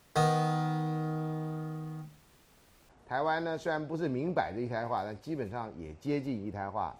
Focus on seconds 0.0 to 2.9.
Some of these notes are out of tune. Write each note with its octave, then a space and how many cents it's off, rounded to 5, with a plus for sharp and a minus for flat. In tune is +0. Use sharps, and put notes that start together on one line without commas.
D#3 +10 B3 +0